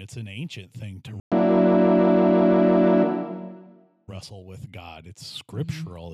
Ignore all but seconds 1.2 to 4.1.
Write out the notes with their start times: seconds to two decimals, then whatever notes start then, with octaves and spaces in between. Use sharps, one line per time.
1.32 F#3 A#3 D4 E4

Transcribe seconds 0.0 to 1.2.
It's an ancient thing to Mhm.